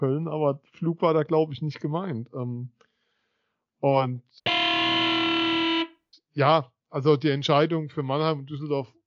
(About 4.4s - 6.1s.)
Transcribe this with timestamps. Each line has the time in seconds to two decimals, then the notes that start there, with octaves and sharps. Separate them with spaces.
4.47 E4 F5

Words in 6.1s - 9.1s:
ja, also die Entscheidung für Mannheim und Düsseldorf